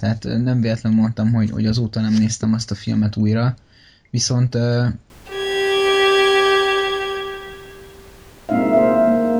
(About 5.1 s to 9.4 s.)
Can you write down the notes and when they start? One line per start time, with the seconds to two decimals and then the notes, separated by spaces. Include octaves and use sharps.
5.32 G4 G#6
8.49 G#3 A#3 C4 D#4 E5 F5
8.73 C5 E5
9.07 A#3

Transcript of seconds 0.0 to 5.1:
tehát nem véletlenül mondtam, hogy, hogy azóta nem néztem azt a filmet újra, viszont